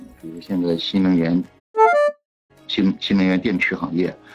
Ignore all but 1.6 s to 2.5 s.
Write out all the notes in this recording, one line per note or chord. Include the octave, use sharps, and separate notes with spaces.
A4
F5
D5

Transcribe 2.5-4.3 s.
新新能源电池行业，